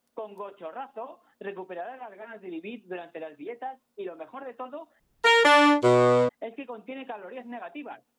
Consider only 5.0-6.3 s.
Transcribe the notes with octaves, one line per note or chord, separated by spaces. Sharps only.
A#4
D4
B2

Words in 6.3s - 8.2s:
es que contiene calorías negativas.